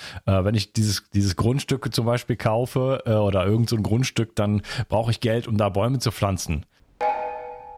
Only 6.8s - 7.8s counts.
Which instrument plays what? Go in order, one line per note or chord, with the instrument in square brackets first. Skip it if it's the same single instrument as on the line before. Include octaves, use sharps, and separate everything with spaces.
[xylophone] B4 D#5 G5 G#5
A5